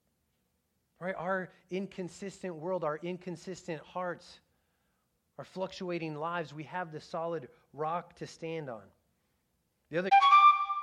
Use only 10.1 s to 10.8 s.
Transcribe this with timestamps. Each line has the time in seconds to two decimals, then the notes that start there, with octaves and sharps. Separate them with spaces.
10.11 G5
10.21 C#6
10.31 D6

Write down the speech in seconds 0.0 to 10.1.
Right? Our inconsistent world, our inconsistent hearts, our fluctuating lives, we have the solid rock to stand on. The other